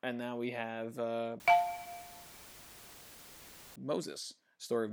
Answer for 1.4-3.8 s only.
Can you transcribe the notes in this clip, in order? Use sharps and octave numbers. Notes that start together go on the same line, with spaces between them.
F5 A5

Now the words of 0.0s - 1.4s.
and now we have uh,